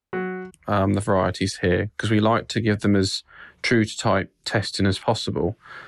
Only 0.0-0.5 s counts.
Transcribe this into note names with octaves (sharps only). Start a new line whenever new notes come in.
F#3